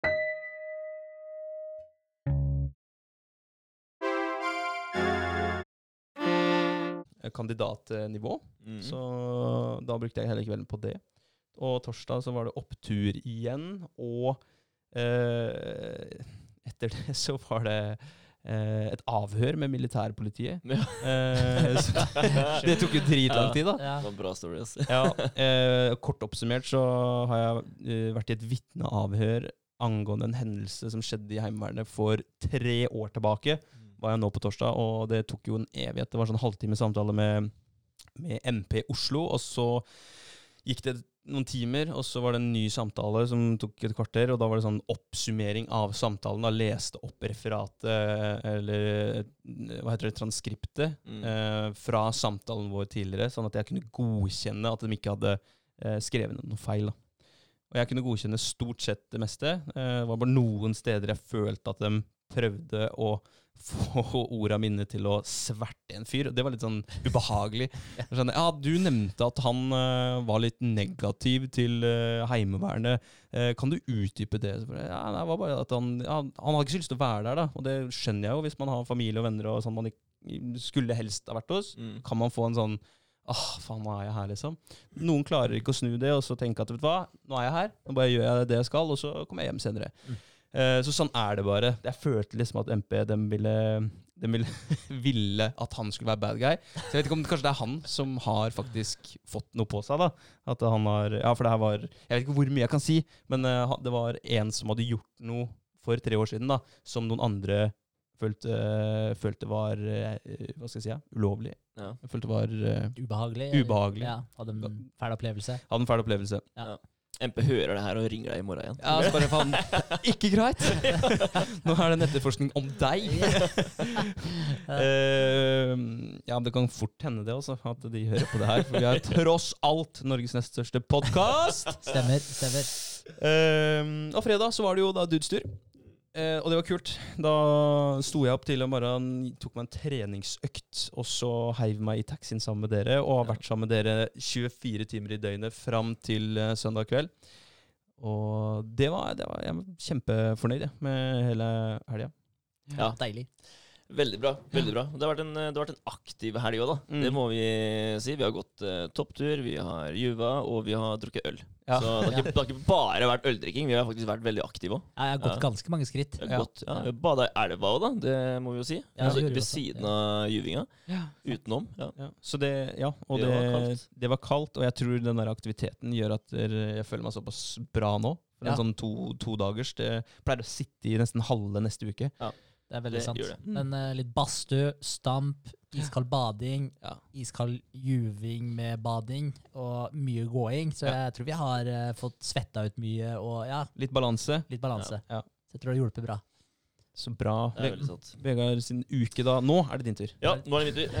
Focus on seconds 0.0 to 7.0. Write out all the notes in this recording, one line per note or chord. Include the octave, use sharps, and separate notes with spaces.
D#5 B6
C#2 C#3
E4 G4 C5
F5 C6 D7
F2 G#3 F#4 F5 G#6 A6
F3 D4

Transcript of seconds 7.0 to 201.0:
eh, kandidatnivå. Mm. Så da brukte jeg hele kvelden på det. Og torsdag så var det opptur igjen, og etter det så var det eh, et avhør med militærpolitiet. Ja. Eh, så det tok jo dritlang tid, da. Ja. Det var bra story, altså. Ja, eh, kort oppsummert så har jeg eh, vært i et vitneavhør angående en hendelse som skjedde i Heimevernet for tre år tilbake. Var jeg nå på torsdag, og det tok jo en evighet. Det var sånn halvtime samtale med, med MP Oslo, og så gikk det noen timer, og så var det en ny samtale som tok et kvarter, og da var det sånn oppsummering av samtalen. Da leste opp referatet, eller hva heter det, transkriptet, Mm. eh, fra samtalen vår tidligere, sånn at jeg kunne godkjenne at de ikke hadde eh, skrevet noe feil. Da. Og jeg kunne godkjenne stort sett det meste. Eh, det var bare noen steder jeg følte at de prøvde å få orda mine til å sverte en fyr. Det var litt sånn ubehagelig. Sånn, ja, Du nevnte at han uh, var litt negativ til uh, Heimevernet. Uh, kan du utdype det? Ja, det var bare at han, ja, han hadde ikke så lyst til å være der, da. Og det skjønner jeg jo, hvis man har familie og venner og sånn man ikke skulle helst ha vært hos. Mm. Kan man få en sånn Åh, faen, nå er jeg her, liksom. Noen klarer ikke å snu det og så tenke at vet du hva, nå er jeg her, nå bare gjør jeg det jeg skal, og så kommer jeg hjem senere. Eh, så sånn er det bare. Jeg følte liksom at MP dem ville, dem ville, ville at han skulle være bad guy. Så jeg vet ikke om det, kanskje det er han som har faktisk fått noe på seg. da At han har, Ja, for det her var Jeg vet ikke hvor mye jeg kan si, men eh, det var en som hadde gjort noe for tre år siden, da som noen andre følte, følte var eh, Hva skal jeg si? Ja, ulovlig. Ja. Jeg følte var uh, Ubehagelig. Ubehagelig. Ja, hadde en fæl opplevelse. Hadde en fæl opplevelse. MP hører det her og ringer deg i morgen igjen. Ja, så bare faen Ikke greit! Nå er det en etterforskning om deg. uh, ja, det kan fort hende det også, at de hører på det her. For vi er tross alt Norges nest største podkast. Stemmer. stemmer. og fredag så var det jo da Dudes-tur. Eh, og det var kult. Da sto jeg opp tidlig om morgenen, tok meg en treningsøkt, og så heiv meg i taxien sammen med dere, og har vært sammen med dere 24 timer i døgnet fram til eh, søndag kveld. Og det var, det var Jeg var kjempefornøyd med hele helga. Ja. Deilig. Veldig bra. veldig bra Det har vært en, det har vært en aktiv helg òg, da. Mm. Det må vi si. Vi har gått uh, topptur, vi har juva, og vi har drukket øl. Ja. Så det har, ikke, det har ikke bare vært øldrikking, vi har faktisk vært veldig aktive òg. Jeg har gått Ja. ganske mange skritt. Ja. gått, ja, Bada i elva òg, da. Det må vi jo si. Ja, altså, ved siden av juvinga. Utenom. Ja. Ja, så det, ja, og Det det, var kaldt. det var kaldt, og jeg tror den der aktiviteten gjør at jeg føler meg såpass bra nå. For Ja. en sånn to, to dagers Det pleier å sitte i nesten halve neste uke. Det er veldig Det sant. det. Men uh, litt badstue, stamp, iskald bading, Ja. iskald juving med bading og mye gåing. Så Ja. jeg tror vi har uh, fått svetta ut mye og ja, Litt balanse. litt balanse. Ja. Så jeg tror det har hjulpet bra. Så bra. Det veldig sant. Vegard sin uke, da. Nå er det din tur. Ja, nå er det min tur.